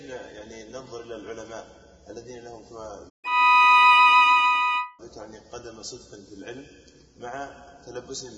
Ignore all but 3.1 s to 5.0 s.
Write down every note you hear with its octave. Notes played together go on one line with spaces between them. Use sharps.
B5 D#6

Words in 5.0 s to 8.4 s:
ذكر يعني قدم صدق في العلم مع تلبسهم